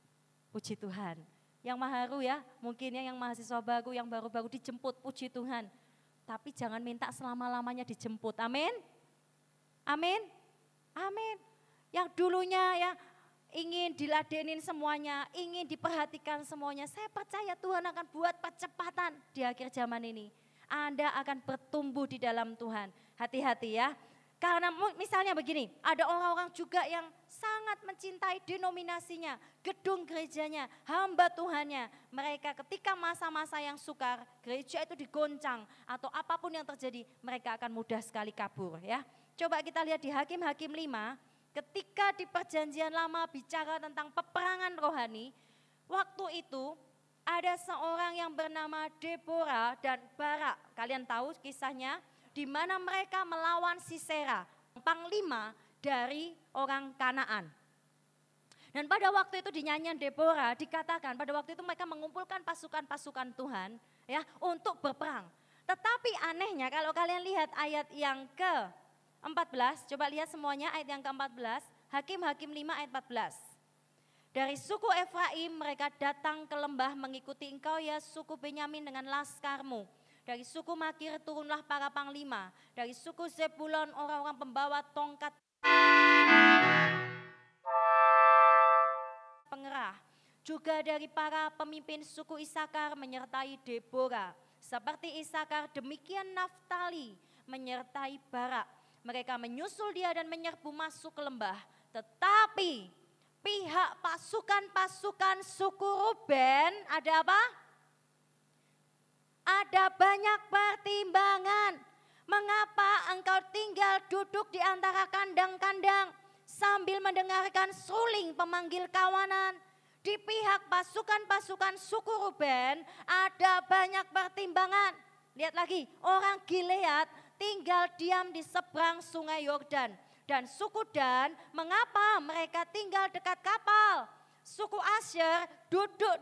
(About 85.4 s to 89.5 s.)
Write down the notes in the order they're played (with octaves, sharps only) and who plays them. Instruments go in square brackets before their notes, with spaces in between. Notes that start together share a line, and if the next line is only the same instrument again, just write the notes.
[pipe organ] D4 F4 G4 B4 E5
A3 B3 D4 E4
B2 E3 F#4
[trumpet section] C5 E5 A5 D6